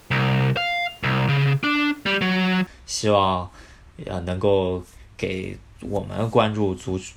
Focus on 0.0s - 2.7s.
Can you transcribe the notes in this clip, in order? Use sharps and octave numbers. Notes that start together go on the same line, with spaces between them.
C2
F5
C2
C#3
D4
G3
F#3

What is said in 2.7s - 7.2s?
希望呃能够给我们关注足